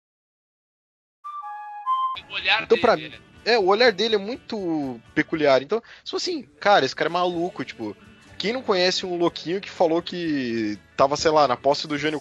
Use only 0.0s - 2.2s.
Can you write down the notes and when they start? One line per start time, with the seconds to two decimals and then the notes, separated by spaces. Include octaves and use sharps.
1.24 D6
1.41 G#5
1.85 C6